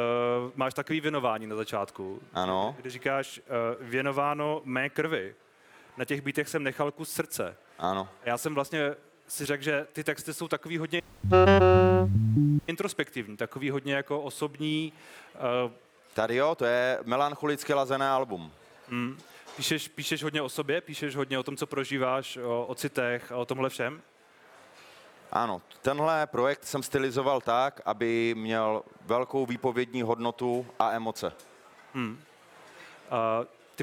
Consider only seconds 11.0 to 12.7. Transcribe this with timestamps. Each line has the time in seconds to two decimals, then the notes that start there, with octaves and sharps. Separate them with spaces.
11.24 G2
11.32 F#2 F#3
11.46 G3
11.60 F#3
11.73 G2
12.15 A2
12.36 D3